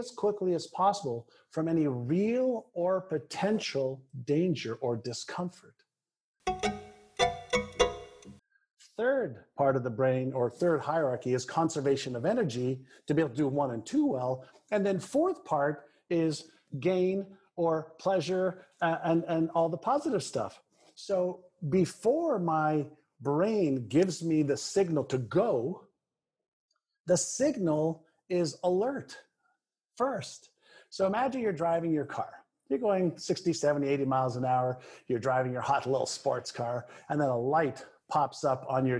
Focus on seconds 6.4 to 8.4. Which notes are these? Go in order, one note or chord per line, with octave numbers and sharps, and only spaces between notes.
F#4
G#4 D#5 F#5 G5
G4 B4 D5 F5 F#5
B4 D#5 C#6
D#4 F4 G#4 A#4 B4 C#5